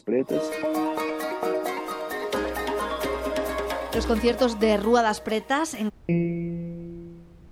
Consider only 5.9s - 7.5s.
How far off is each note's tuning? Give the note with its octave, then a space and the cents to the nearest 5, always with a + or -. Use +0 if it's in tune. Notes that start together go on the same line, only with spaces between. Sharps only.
F3 -45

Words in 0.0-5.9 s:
Pretas. Los conciertos de Rúa das Pretas en